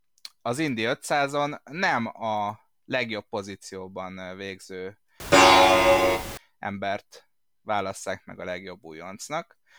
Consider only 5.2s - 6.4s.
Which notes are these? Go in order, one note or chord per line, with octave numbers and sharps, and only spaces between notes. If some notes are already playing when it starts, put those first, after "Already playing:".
F#2 A2 F4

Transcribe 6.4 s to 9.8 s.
embert válasszák meg a legjobb újoncnak,